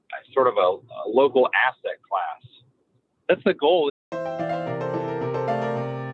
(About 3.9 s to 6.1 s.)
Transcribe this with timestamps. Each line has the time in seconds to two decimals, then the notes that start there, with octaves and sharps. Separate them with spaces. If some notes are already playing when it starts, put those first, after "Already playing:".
4.12 E3 C5 E5
4.26 E5 G5
4.39 E3 D5 F5
4.49 F5
4.52 C5 E5
4.66 C3 A#4 D5
4.80 A4 C5
4.93 E3 A4
5.08 A#4
5.21 C3 A#4
5.34 A4 C5
5.48 A3 D5 F5
5.62 A#4 D5
5.75 C3